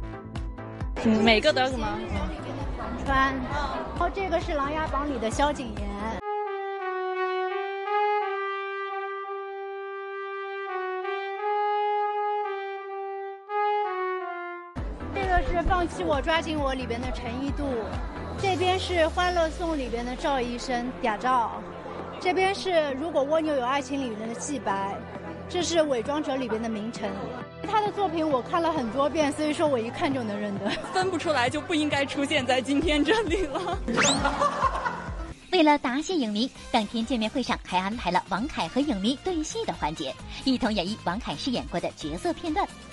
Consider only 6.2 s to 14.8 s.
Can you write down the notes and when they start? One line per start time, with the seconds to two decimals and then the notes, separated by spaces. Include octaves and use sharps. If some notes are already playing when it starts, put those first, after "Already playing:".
Already playing: G#4
6.45 G4
6.79 F#4
7.15 F#4
7.50 G4
7.86 G#4
8.21 G4
8.91 G4
9.26 G4
10.68 F#4
11.03 G4
11.38 G#4
12.08 G#4
12.44 G4
12.79 G4
13.49 G#4
13.84 F#4
14.20 F4